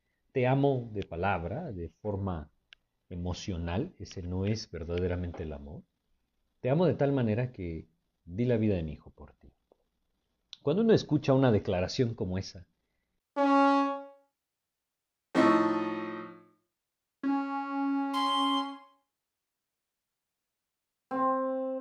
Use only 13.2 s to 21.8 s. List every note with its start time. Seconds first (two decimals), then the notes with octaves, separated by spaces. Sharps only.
13.37 C#4
15.35 A2 F3 D#4 D#5 C#6 E6
17.23 C#4
18.14 C6
21.11 C4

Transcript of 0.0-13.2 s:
te amo de palabra, de forma emocional, ese no es verdaderamente el amor. Te amo de tal manera que di la vida de mi hijo por ti. Cuando uno escucha una declaración como esa